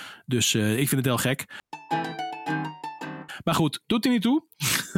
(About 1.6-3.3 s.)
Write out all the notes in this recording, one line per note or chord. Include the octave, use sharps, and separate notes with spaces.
A5
F2 C3 E3 A3 G#5
G5
F#5
A5
F#2 D#3 G3 C4 G#5
A#5
A5
F#2 D#3 G3 C4 A5